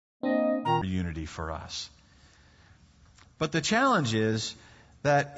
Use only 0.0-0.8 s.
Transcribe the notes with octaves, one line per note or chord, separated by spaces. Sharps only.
A#3 C4 D4 D#5
A#2 D#3 A#5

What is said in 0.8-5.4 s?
unity for us. But the challenge is that